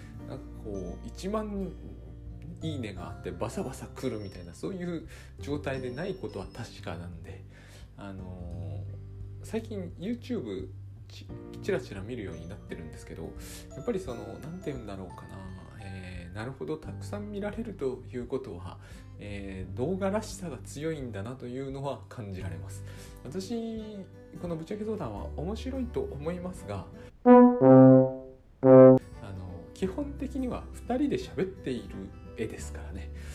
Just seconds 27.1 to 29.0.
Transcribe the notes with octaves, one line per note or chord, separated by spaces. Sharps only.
B3
C3
C3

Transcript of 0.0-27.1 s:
なんかこう1万 いいねがあってバサバサ来るみたいなそういう状態でないことは確かなんで あのー、最近 YouTube ちちらちら見るようになってるんですけどやっぱりその何て言うんだろうかな、えー、なるほどたくさん見られるということは、えー、動画らしさが強いんだなというのは感じられます。私このぶっちゃけ相談は面白いと思いますが